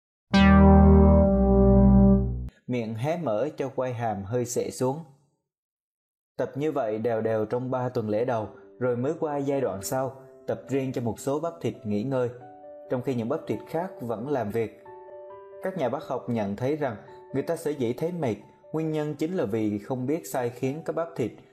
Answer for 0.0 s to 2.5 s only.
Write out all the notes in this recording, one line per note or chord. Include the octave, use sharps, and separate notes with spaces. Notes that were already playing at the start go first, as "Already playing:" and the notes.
D#2 G3
B1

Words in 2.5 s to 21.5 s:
miệng hé mở cho quai hàm hơi sệ xuống. Tập như vậy đều đều trong 3 tuần lễ đầu, rồi mới qua giai đoạn sau, tập riêng cho một số bắp thịt nghỉ ngơi, trong khi những bắp thịt khác vẫn làm việc. Các nhà bác học nhận thấy rằng người ta sẽ dễ thấy mệt, nguyên nhân chính là vì không biết sai khiến các bắp thịt